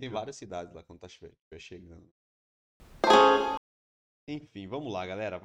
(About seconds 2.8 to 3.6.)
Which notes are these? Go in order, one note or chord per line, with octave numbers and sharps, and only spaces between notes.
A3 C#4 G#4 C5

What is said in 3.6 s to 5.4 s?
Enfim, vamos lá, galera.